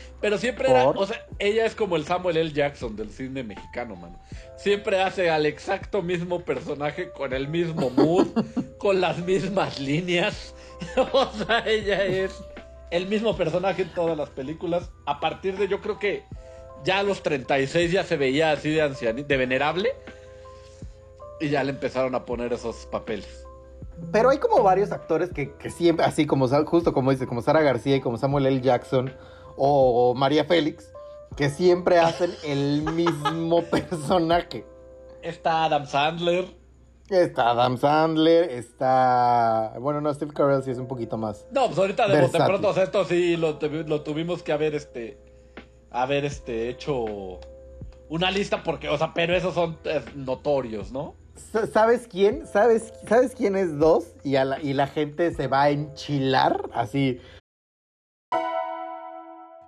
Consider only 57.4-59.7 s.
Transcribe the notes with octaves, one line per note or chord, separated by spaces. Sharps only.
E4 E5 F#5 A#5 B5